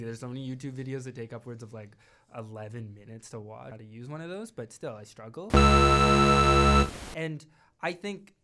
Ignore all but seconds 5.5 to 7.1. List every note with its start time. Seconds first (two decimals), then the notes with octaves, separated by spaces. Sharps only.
5.54 C#2 E6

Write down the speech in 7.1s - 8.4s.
And I think.